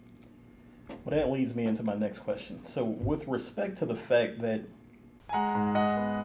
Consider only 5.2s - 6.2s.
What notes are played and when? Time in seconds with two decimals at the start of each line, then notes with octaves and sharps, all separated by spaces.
5.29 G#5
5.33 G#3 F#5 A#5
5.55 G#2
5.75 G#3 D#5 F#5
5.96 B3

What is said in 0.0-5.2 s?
Well, that leads me into my next question. So, with respect to the fact that